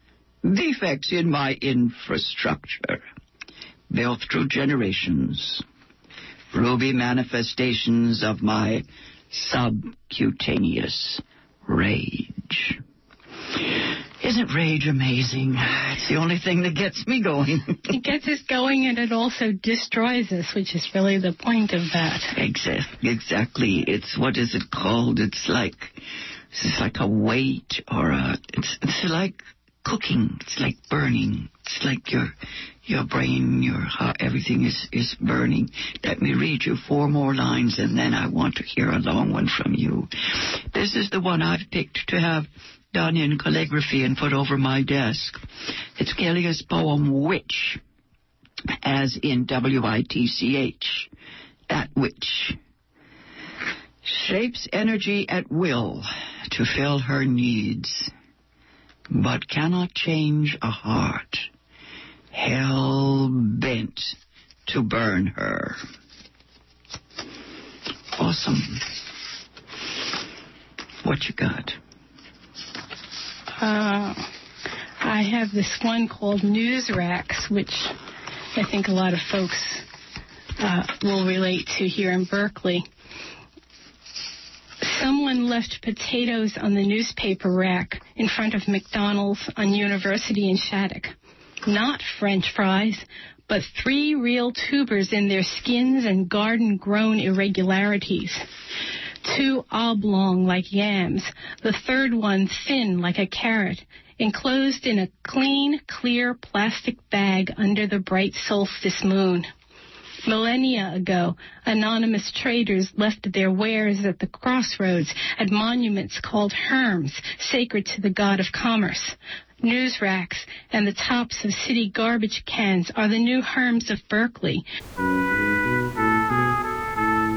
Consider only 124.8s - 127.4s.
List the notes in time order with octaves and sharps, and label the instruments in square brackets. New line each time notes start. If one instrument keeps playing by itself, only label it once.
[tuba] F#2 [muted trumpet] B4
[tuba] G#2
B2
[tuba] A2 [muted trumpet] A4
[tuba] B2 [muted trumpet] G#4
[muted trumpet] A4
[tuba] A2 [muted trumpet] A4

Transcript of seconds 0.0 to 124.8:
Defects in my infrastructure, built through generations. Ruby manifestations of my subcutaneous rage. Isn't rage amazing? It's the only thing that gets me going. it gets us going and it also destroys us, which is really the point of that. Exactly. It's, what is it called? It's like, it's like a weight or a, it's, it's like cooking. It's like burning. It's like your, your brain, your heart, everything is, is burning. Let me read you four more lines and then I want to hear a long one from you. This is the one I've picked to have done in calligraphy and put over my desk. It's Kelly's poem Witch, as in W-I-T-C-H, that witch. Shapes energy at will to fill her needs, but cannot change a heart hell bent to burn her. Awesome. What you got? Uh, I have this one called News Racks, which I think a lot of folks uh, will relate to here in Berkeley. Someone left potatoes on the newspaper rack in front of McDonald's on University in Shattuck. Not French fries, but three real tubers in their skins and garden grown irregularities. Two oblong like yams, the third one thin like a carrot, enclosed in a clean, clear plastic bag under the bright solstice moon. Millennia ago, anonymous traders left their wares at the crossroads at monuments called herms, sacred to the god of commerce. News racks and the tops of city garbage cans are the new herms of Berkeley,